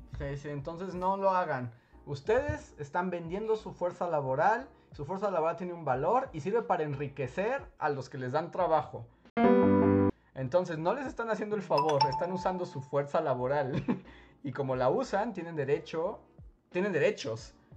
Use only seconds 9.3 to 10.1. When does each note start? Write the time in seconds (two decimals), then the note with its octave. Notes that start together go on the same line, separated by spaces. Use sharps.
9.37 A#3
9.44 G3 B3
9.62 G2
9.82 G2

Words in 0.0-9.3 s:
entonces no lo hagan. Ustedes están vendiendo su fuerza laboral, su fuerza laboral tiene un valor y sirve para enriquecer a los que les dan trabajo.